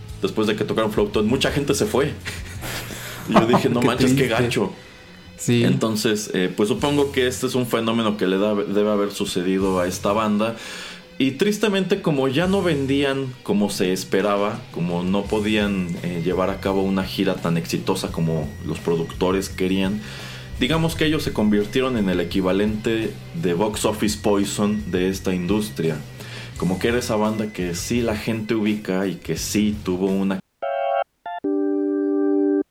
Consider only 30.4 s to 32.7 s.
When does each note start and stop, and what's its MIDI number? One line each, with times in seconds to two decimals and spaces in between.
30.62 31.02 73
30.62 31.02 76
30.62 31.02 77
30.62 31.02 79
31.26 31.38 77
31.26 31.38 81
31.44 32.61 62
31.44 32.61 67